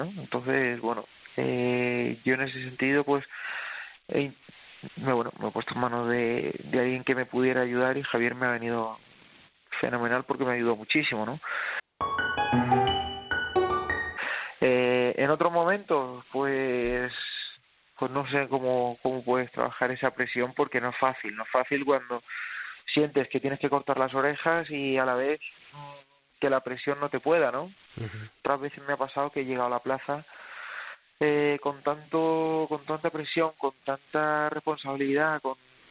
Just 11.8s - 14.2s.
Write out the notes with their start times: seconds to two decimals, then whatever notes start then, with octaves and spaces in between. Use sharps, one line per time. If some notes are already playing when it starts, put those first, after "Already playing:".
12.01 C#6
12.18 F#6
12.38 G#5
12.52 B2
12.71 G4
12.87 F#7
13.31 F#6
13.56 F#4
13.70 D6
13.90 A#6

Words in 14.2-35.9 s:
Eh, en otros momentos, pues, pues no sé cómo, cómo puedes trabajar esa presión porque no es fácil, no es fácil cuando sientes que tienes que cortar las orejas y a la vez que la presión no te pueda, ¿no? Otras veces me ha pasado que he llegado a la plaza eh, con tanto, con tanta presión, con tanta responsabilidad, con